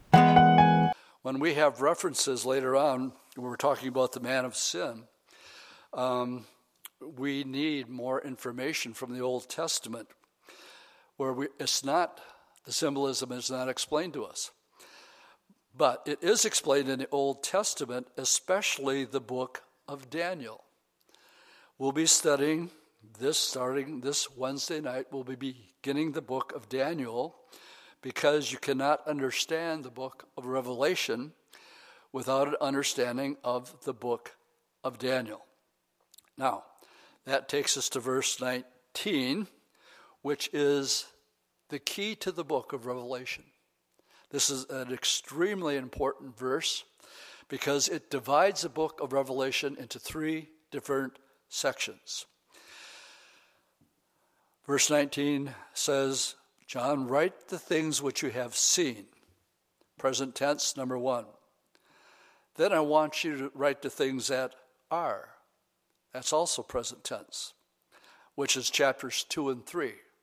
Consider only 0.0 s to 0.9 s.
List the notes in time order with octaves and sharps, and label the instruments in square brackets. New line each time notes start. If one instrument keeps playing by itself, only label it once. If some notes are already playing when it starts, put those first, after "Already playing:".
[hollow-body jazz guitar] E3 G#3 B3 [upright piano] F#5
[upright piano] F#5
G#5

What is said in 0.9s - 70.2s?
When we have references later on, when we're talking about the man of sin, um, we need more information from the Old Testament where we, it's not, the symbolism is not explained to us. But it is explained in the Old Testament, especially the book of Daniel. We'll be studying this starting this Wednesday night. We'll be beginning the book of Daniel because you cannot understand the book of Revelation without an understanding of the book of Daniel. Now, that takes us to verse 19, which is the key to the book of Revelation. This is an extremely important verse because it divides the book of Revelation into three different sections. Verse 19 says, John, write the things which you have seen. Present tense, number one. Then I want you to write the things that are. That's also present tense, which is chapters two and three,